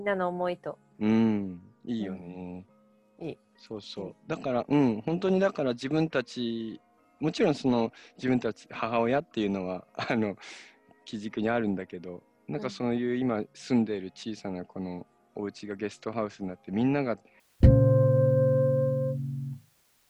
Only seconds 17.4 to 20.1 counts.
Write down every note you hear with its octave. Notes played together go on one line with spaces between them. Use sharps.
A#2 C#3 C5